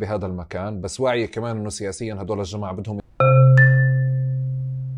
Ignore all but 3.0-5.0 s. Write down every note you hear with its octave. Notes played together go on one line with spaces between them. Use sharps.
C3
A6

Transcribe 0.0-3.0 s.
بهذا المكان بس واعيه كمان إنه سياسيا هدول الجماعة بدهم